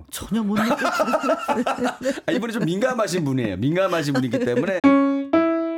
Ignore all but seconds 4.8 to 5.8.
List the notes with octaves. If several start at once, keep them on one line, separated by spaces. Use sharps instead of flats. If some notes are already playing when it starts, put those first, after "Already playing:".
C#4
E4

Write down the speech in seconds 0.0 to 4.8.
전혀 못 느꼈어요. 아, 이분이 좀 민감하신 분이에요. 민감하신 분이기 때문에